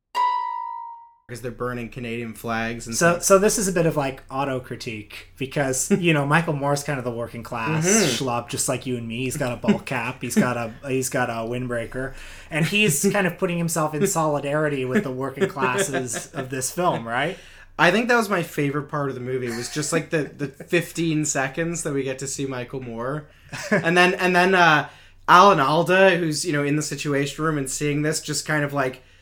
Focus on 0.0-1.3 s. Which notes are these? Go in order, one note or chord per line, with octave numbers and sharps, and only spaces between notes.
A#5 B5